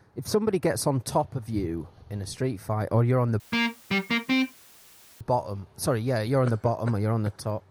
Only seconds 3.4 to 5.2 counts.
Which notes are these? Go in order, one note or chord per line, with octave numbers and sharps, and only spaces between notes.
A#3
G3
A#3
C4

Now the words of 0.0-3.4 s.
if somebody gets on top of you in a street fight, or you're on the